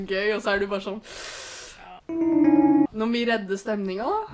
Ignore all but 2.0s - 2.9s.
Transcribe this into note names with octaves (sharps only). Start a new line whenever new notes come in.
E4
D#4
D4
C#4
C#4